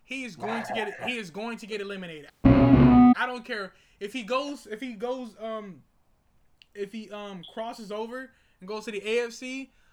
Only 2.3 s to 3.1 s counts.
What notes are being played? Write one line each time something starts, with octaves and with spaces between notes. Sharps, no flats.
B1 B2 C#4
C#4
C#2 B2 B3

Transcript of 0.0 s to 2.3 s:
He is going to get. He is going to get eliminated.